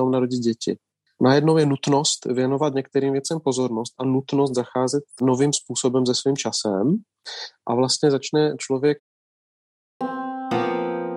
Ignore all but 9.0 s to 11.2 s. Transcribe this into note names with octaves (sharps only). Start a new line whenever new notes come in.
C4
F3 A#3 B3